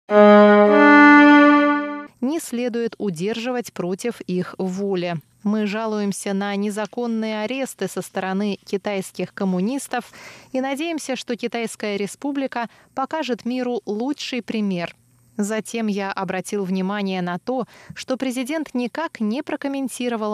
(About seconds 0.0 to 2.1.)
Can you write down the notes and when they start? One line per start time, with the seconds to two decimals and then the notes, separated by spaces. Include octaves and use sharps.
0.11 G#3
0.70 D4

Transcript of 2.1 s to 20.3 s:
не следует удерживать против их воли. Мы жалуемся на незаконные аресты со стороны китайских коммунистов и надеемся, что Китайская республика покажет миру лучший пример. Затем я обратил внимание на то, что президент никак не прокомментировал